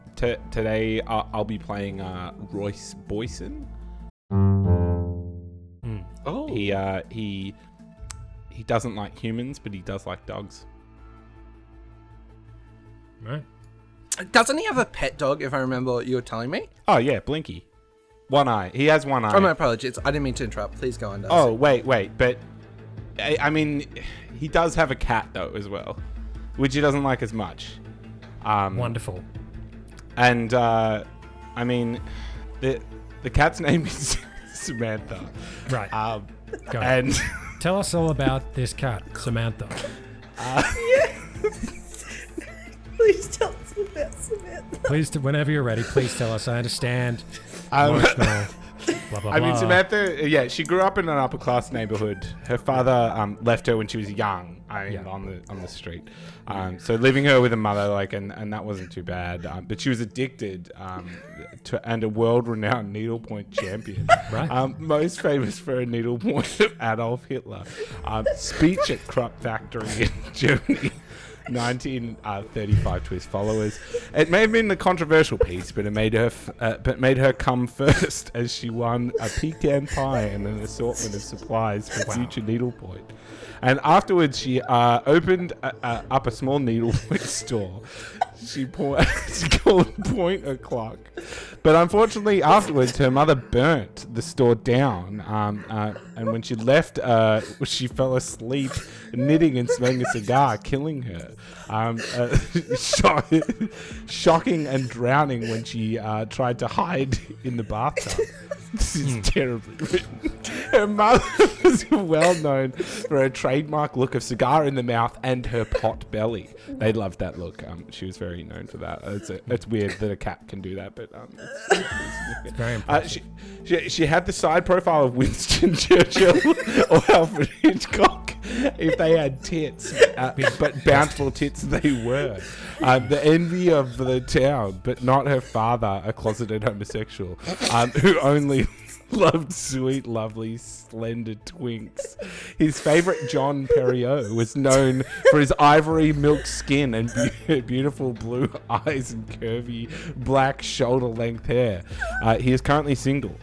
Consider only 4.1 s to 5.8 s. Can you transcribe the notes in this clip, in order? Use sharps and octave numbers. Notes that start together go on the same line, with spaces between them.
G2
F2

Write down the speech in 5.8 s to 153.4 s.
Oh, He uh, he he doesn't like humans, but he does like dogs. right. doesn't he have a pet dog? If I remember what you were telling me. Oh yeah, Blinky. One eye. He has one eye. Oh, my apologies. I didn't mean to interrupt. Please go on. Darcy. Oh wait, wait, but I, I mean, he does have a cat though as well, which he doesn't like as much. Um, Wonderful. and uh, I mean, the the cat's name is Samantha. Right. Um, Go ahead. and Tell us all about this cat, Samantha. Please tell us about Samantha. Please, whenever you're ready, please tell us. I understand. um, Emotional. Blah, blah, I mean, blah. Samantha, yeah, she grew up in an upper class neighborhood. Her father um, left her when she was young, I mean, Yeah. on the on the street. Um, so leaving her with a mother, like, and, and that wasn't too bad. Um, but she was addicted um, to and a world renowned needlepoint champion. Right. Um, most famous for her needlepoint of Adolf Hitler. Um, speech at Krupp Factory in Germany. 1935 to his followers. It may have been the controversial piece, but it made her, f- uh, but made her come first as she won a pecan pie and an assortment of supplies for future needlepoint. And afterwards, she uh, opened uh, uh, up a small needlepoint store. She, point she called Point O'Clock. But unfortunately, afterwards, her mother burnt the store down. Um, uh, and when she left, uh, she fell asleep knitting and smoking a cigar, killing her. Um, uh, shock- shocking and drowning when she uh, tried to hide in the bathtub. This is terribly written. Her mother was well known for her trademark look of cigar in the mouth and her pot belly. They loved that look. Um, she was very known for that. It's, a, it's weird that a cat can do that, but um, it's, Very uh, she, she, she had the side profile of Winston Churchill or Alfred Hitchcock if they had tits, uh, but bountiful tits they were. Uh, the envy of the town, but not her father, a closeted homosexual, um, who only loved sweet, lovely, slender twinks. His favorite John Perriot was known for his ivory milk skin and be- beautiful blue eyes and curvy black shoulder length hair. Uh, he is currently single.